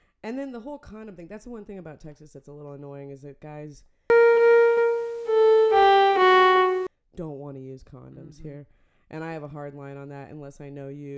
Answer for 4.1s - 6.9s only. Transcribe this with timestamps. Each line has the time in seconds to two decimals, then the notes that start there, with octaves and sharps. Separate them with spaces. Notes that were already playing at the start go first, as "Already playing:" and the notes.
Already playing: A#4
4.39 A#4
5.28 A4
5.73 G4
6.18 F#4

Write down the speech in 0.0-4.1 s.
And then the whole condom thing. That's the one thing about Texas that's a little annoying is that guys